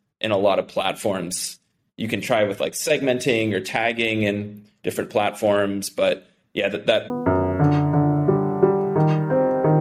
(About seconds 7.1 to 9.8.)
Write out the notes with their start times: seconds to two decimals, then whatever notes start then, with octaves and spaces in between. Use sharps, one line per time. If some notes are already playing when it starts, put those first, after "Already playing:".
Already playing: B3
7.26 F#2
7.59 D3
7.93 D3
8.28 G3
8.63 G3
8.96 D#3
9.30 C4
9.64 D#3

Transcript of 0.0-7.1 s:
in a lot of platforms. You can try with like segmenting or tagging in different platforms, but yeah, that that,